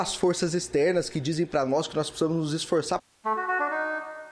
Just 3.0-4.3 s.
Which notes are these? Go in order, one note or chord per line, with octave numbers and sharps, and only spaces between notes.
A3
F#4
F#4
D4
D#4